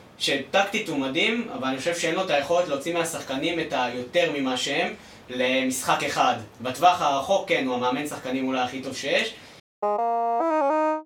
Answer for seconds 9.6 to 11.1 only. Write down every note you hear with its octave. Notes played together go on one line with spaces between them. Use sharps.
G#3
A#3
E4
D#4
C#4
D#4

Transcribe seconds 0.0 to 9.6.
שטקטית הוא מדהים, אבל אני חושב שאין לו את היכולת להוציא מהשחקנים את היותר ממה שהם למשחק אחד. בטווח הרחוק, כן, הוא המאמן שחקנים אולי הכי טוב שיש.